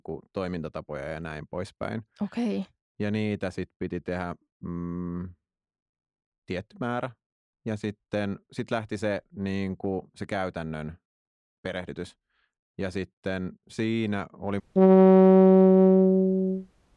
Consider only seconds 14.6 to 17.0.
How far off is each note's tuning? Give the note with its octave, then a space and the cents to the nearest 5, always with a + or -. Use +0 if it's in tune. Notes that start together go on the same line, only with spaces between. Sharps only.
F#3 +35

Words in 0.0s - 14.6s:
kuin toimintatapoja ja näin poispäin. Okei. Okay. Ja niitä sitten piti tehdä mm, tietty määrä. Ja sitten sit lähti se, niin kuin, se käytännön perehdytys. Ja sitten siinä oli